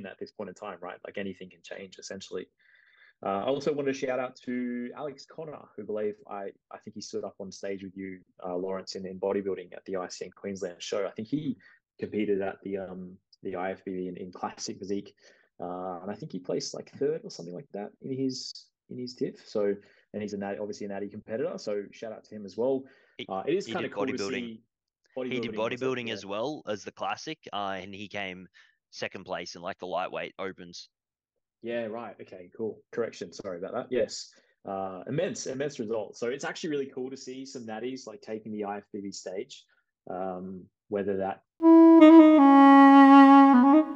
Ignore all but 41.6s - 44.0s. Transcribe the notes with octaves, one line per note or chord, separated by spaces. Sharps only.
E4
D#4
E4
D#4
C#4
B3
C#4
D#4